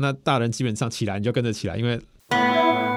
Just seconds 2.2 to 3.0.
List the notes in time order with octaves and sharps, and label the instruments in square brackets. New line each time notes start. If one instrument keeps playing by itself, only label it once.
[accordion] A2 [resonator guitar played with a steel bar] B3
[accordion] E4
A2